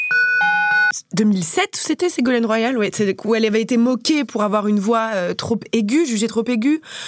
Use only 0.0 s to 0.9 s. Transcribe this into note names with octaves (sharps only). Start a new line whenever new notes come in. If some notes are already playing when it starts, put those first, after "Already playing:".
Already playing: D#7
F#6
G#5
F#6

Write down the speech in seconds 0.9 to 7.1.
2007, c'était Ségolène Royal, où elle avait été moquée pour avoir une voix euh, trop aiguë, jugée trop aiguë.